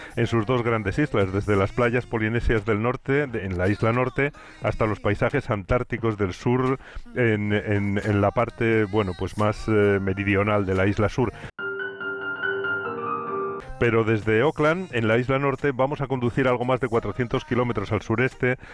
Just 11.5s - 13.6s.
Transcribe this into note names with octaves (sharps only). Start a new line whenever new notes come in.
G3 F6
F#6
G3 F6
F6
F6
G3 F#6
F6
A#3 E6
D6
D#6
G3 D6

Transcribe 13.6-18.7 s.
Pero desde Auckland, en la isla norte, vamos a conducir algo más de 400 kilómetros al sureste